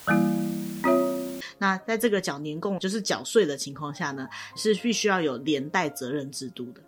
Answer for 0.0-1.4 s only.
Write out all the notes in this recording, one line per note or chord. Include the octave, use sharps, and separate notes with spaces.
E3 G3 A#3 E4
C4 F4 C#5 E5